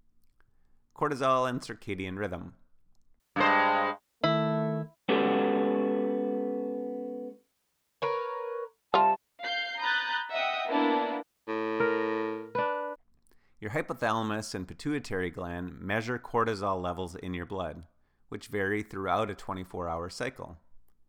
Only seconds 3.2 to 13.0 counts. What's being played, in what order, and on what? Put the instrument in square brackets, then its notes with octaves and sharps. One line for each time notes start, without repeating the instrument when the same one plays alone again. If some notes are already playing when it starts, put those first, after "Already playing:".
[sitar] G2 G#3 C5
[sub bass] D#3 [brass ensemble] A3 [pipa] E4
[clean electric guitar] G#3 B3 C#4 F#4 G4 A4
[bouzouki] A#4 B4 C#5
[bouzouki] C3 [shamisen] G3 F4 [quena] A5
[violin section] F5 G6 C7
A#5 B5 D#6 F#6 G6 A6
D#5 E5 F#5 G5 D#6
A#3 B3 D4 E4
[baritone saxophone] A2
[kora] A#4
D4 B4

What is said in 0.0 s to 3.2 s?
Cortisol and circadian rhythm.